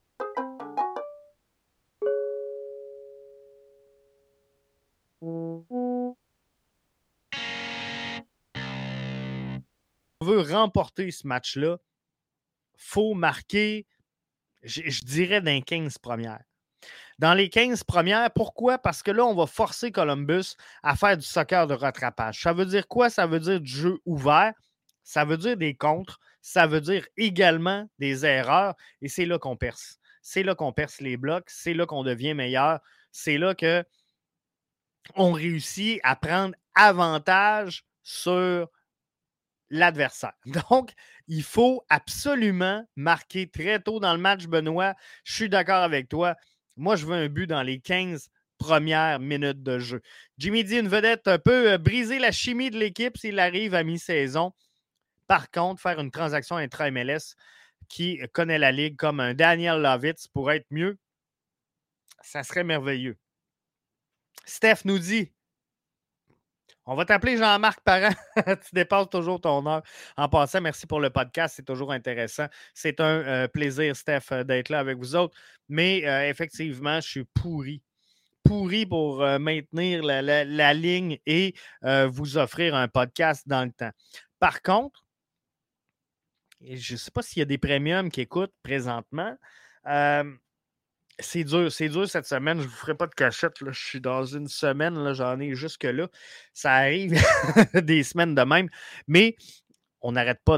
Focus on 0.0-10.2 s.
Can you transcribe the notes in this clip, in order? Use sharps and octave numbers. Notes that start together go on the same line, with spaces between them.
G#4 C5
C4 C5 B5
D3 G#3
F#4 D#5 G#5
D5
G#4 C#5
E3
B3
A#3 C#4
C2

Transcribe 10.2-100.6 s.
veut remporter ce match-là, faut marquer, je, je dirais, dans les 15 premières. Dans les 15 premières, pourquoi? Parce que là, on va forcer Columbus à faire du soccer de rattrapage. Ça veut dire quoi? Ça veut dire du jeu ouvert, ça veut dire des contres, ça veut dire également des erreurs, et c'est là qu'on perce c'est là qu'on perce les blocs, c'est là qu'on devient meilleur, c'est là que on réussit à prendre avantage sur l'adversaire. Donc, il faut absolument marquer très tôt dans le match, Benoît. Je suis d'accord avec toi. Moi, je veux un but dans les 15 premières minutes de jeu. Jimmy dit une vedette un peu euh, briser la chimie de l'équipe s'il arrive à mi-saison. Par contre, faire une transaction intra-MLS, qui connaît la Ligue comme un Daniel Lovitz pour être mieux, ça serait merveilleux. Steph nous dit on va t'appeler Jean-Marc Parent. tu dépasses toujours ton heure. En passant, merci pour le podcast. C'est toujours intéressant. C'est un euh, plaisir, Steph, euh, d'être là avec vous autres. Mais euh, effectivement, je suis pourri. Pourri pour maintenir la, ligne et vous offrir un podcast dans le temps. Par contre, je ne sais pas s'il y a des premiums qui écoutent présentement. Euh, c'est dur, c'est dur cette semaine. Je ne vous ferai pas de cachette. Je suis dans une semaine, j'en ai jusque-là. Ça arrive des semaines de même. Mais on n'arrête pas